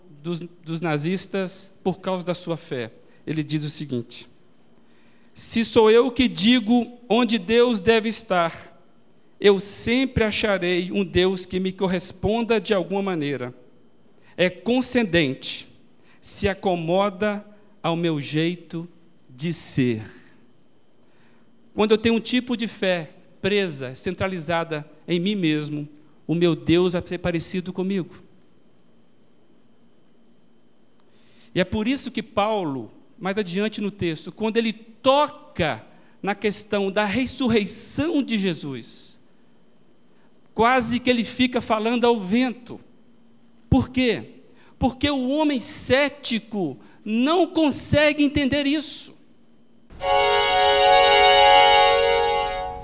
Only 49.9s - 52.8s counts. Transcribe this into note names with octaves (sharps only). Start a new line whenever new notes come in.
G#4 A#4 C#5 F#5